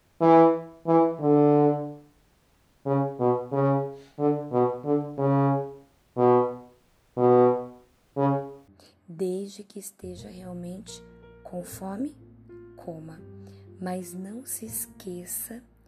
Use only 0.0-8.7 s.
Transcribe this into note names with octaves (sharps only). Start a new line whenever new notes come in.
E3
E3
D3
C#3
B2
C#3
D3
B2
D3
C#3
B2
B2
C#3